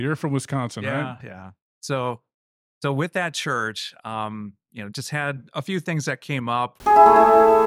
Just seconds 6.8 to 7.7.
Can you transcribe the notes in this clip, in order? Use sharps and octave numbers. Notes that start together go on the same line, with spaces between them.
G#4
E4
A3
E4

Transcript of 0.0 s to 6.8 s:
You're from Wisconsin, yeah, right? yeah. So, so with that church, um, you know, just had a few things that came up